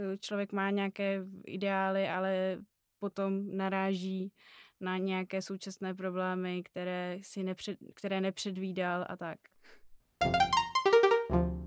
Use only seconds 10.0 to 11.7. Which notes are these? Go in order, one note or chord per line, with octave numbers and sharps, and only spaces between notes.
G1 F2 C3 F5
F5
G5
C6
A#5
C6
G4
A#4
G4
A#4
D2 C3 F3